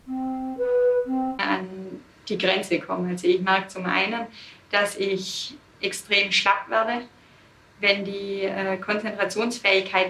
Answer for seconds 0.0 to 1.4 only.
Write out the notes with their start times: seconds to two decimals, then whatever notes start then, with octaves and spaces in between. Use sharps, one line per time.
0.07 C4
0.58 B4
1.06 C4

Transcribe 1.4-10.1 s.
an die Grenze komme. Also ich merke zum einen, dass ich extrem schlapp werde. Wenn die äh, Konzentrationsfähigkeit